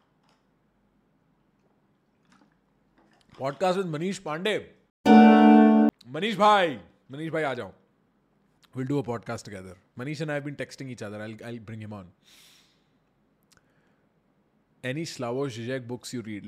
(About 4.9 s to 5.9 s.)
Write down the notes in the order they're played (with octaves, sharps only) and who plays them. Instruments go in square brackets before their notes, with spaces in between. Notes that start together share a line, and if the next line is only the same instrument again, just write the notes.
[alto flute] A3 [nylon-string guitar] D4 A#4 F#5